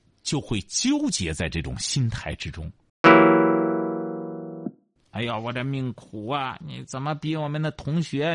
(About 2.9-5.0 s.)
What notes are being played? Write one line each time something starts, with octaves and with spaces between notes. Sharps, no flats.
E3 F#3 A#3 E4 G4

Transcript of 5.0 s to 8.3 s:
哎呀，我这命苦啊！你怎么比我们的同学？